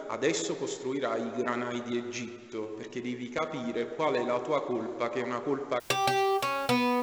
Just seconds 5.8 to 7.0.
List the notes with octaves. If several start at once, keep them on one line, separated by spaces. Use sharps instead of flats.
G4
G4
C#4
B3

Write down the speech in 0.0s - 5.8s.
adesso costruirai i granai di Egitto, perché devi capire qual è la tua colpa, che è una colpa